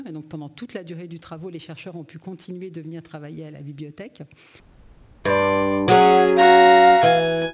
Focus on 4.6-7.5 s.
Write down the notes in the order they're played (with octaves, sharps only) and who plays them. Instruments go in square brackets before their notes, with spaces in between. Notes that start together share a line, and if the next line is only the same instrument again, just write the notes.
[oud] G2 [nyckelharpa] D5 C6
[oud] F#3 C#4 [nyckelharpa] G#4 [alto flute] F#5
[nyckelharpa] F#4 A#5 [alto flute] F5
[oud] E3 [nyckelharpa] G#5